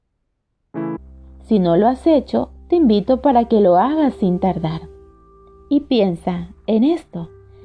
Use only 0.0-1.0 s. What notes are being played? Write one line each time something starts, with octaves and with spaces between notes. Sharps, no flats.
C#3 E3 A3 E4